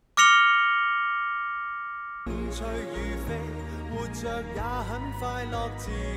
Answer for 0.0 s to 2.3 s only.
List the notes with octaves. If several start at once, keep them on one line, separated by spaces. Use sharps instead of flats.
D6 F6 A#6 C#7 F7 G7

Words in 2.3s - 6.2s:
吹雨飛，活着也很快樂，自